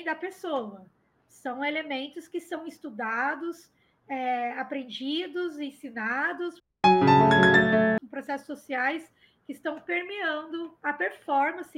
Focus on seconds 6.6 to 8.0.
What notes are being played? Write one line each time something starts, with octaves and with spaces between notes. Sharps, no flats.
F#3 G#5
C#3
A5
A3
G#6
F#3
G#6
A3 A6
A3